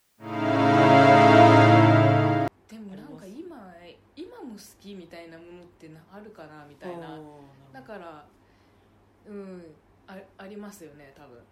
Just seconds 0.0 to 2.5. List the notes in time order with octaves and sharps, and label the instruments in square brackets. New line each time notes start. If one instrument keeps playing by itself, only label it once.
[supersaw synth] A2 C#3 D#4 E4 F5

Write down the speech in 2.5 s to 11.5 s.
でもなんか今今も好きみたいなものってなあるかなみたいな。だからうんあありますよね多分。